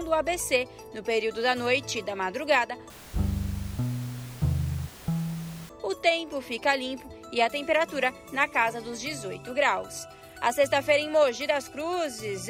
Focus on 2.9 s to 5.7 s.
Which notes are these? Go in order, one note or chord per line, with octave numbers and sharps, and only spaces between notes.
G1 D2 G2
B2
E2 C3 D#3
E3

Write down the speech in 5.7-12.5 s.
o tempo fica limpo e a temperatura na casa dos 18 graus. A sexta-feira em Mogi das Cruzes